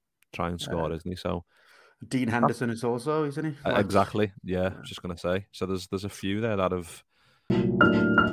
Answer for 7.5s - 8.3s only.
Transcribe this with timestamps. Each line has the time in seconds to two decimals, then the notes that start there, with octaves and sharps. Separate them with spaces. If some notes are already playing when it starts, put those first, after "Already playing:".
Already playing: C2 A#2 F#3
7.81 A2 F#3 A#3 D4 F6
8.18 F6